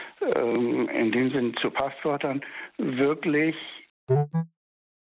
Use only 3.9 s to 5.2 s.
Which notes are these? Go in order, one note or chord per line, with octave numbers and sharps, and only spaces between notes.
C3
D3
E3